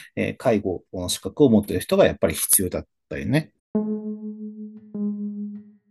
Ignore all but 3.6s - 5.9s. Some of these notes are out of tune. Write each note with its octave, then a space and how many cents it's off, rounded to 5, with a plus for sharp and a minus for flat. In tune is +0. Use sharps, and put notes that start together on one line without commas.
G#3 +45
G#3 -15